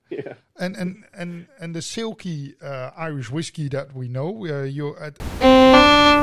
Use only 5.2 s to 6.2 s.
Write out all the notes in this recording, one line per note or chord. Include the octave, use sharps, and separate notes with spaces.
C4
D4